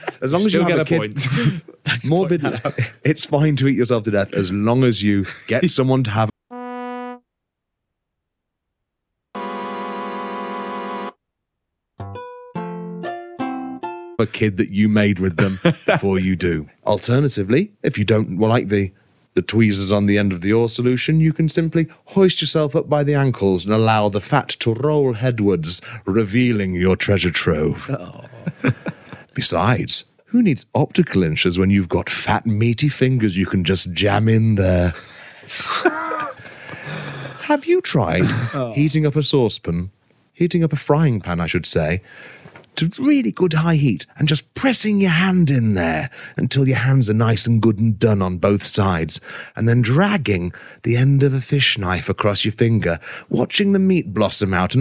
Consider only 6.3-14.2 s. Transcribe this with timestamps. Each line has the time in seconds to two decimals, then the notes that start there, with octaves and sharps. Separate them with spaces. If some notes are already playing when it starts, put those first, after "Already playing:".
6.51 B3
9.35 G3 G#3 B3 F4 B4 C#5
12.00 G2
12.15 B4
12.55 F3 A3
13.03 F4 D5 D#5 F5
13.39 B1 C4 E4 F#4
13.83 F4 A5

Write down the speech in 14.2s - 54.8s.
a kid that you made with them before you do. Alternatively, if you don't like the the tweezers on the end of the oar solution, you can simply hoist yourself up by the ankles and allow the fat to roll headwards, revealing your treasure trove. Oh. Besides, who needs optical inches when you've got fat, meaty fingers you can just jam in there? Have you tried oh. heating up a saucepan, heating up a frying pan, I should say, to really good high heat and just pressing your hand in there until your hands are nice and good and done on both sides, and then dragging the end of a fish knife across your finger, watching the meat blossom out and